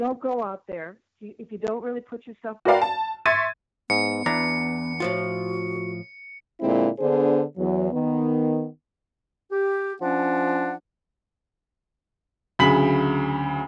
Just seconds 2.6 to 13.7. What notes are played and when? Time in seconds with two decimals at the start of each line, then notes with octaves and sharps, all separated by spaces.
2.65 F#4 A#4 B4 D5 F5 G5
2.82 A5
3.26 E5 C6 C#6 G#6 A6 D#7
3.90 G#2 B3 C#7
4.26 E2 D4 E4 A#5
5.00 A2 F3 F4 F#4
6.61 A#2 D3 G#3 C4 E4
6.98 D3 B3 D4 G#4 C5
7.57 E2 F#3
7.92 D#3 B3
9.51 G4
10.01 F3 C#4 D4 F#5
12.59 D2 C#3 F#3 B5 B6 F#7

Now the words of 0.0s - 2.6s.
don't go out there, if you, if you don't really put yourself